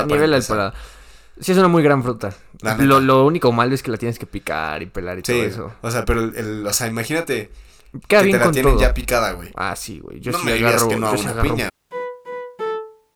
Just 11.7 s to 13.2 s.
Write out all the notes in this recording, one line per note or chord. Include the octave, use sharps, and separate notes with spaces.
B4
B4
A4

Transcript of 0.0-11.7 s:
a para nivel al paladar. Sí, es una muy gran fruta. Lo, lo único malo es que la tienes que picar y pelar y Sí, todo eso. o sea, pero el, el- o sea, imagínate Queda que bien te la con tienen todo. ya picada, güey. Ah, sí, güey. Yo No sí me agarro, que no yo agarro piña, un güey.